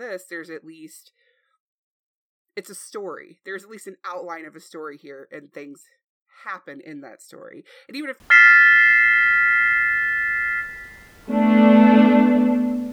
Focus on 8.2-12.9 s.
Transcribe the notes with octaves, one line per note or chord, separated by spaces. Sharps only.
F6 A6 B6 C7 E7
A3 B3 D4